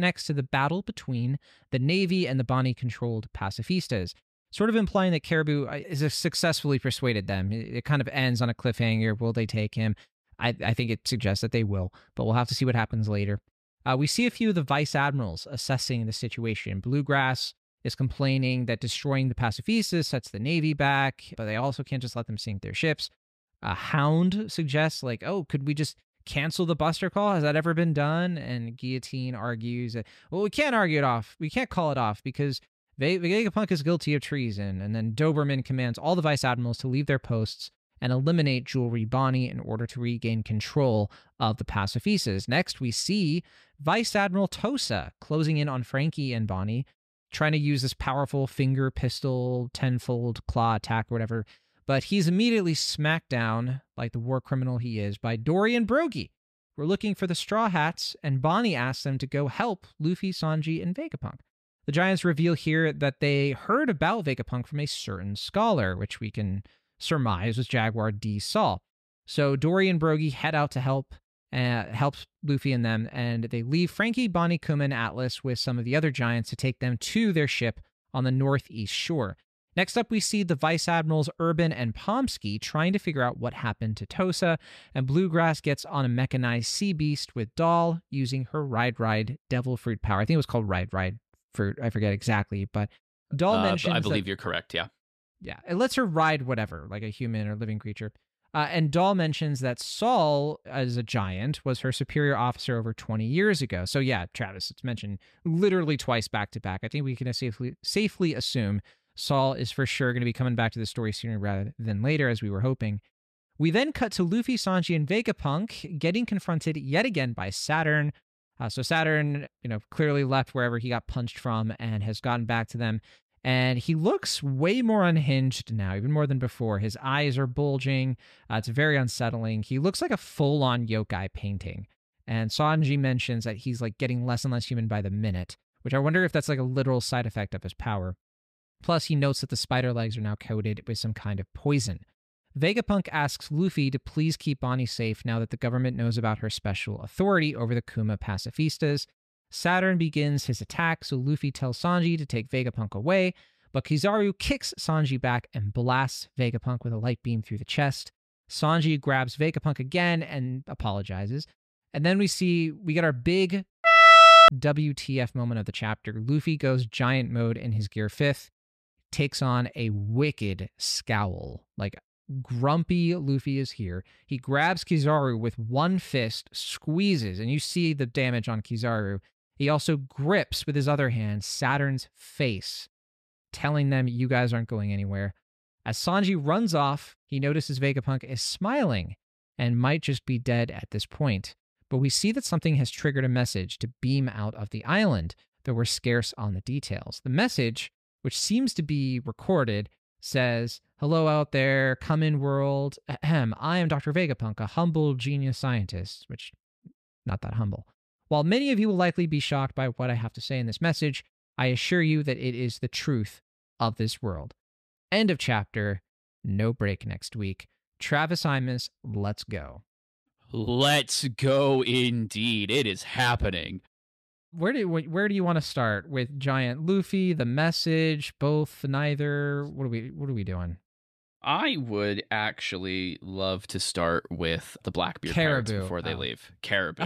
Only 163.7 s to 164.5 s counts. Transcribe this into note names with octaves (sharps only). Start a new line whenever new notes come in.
E5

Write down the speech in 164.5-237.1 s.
WTF moment of the chapter. Luffy goes giant mode in his Gear 5th, takes on a wicked scowl. Like grumpy Luffy is here. He grabs Kizaru with one fist, squeezes, and you see the damage on Kizaru. He also grips with his other hand Saturn's face, telling them, You guys aren't going anywhere. As Sanji runs off, he notices Vegapunk is smiling and might just be dead at this point. But we see that something has triggered a message to beam out of the island, though we're scarce on the details. The message, which seems to be recorded, says, Hello out there, come in world. Ahem, I am Dr. Vegapunk, a humble genius scientist, which, not that humble. While many of you will likely be shocked by what I have to say in this message, I assure you that it is the truth of this world. End of chapter. No break next week. Travis Hymas, let's go. Let's go indeed. It is happening. Where do where do you want to start with Giant Luffy, the message, both, neither? What are we what are we doing? I would actually love to start with the Blackbeard pirates Caribou. before they Oh. leave. Caribou.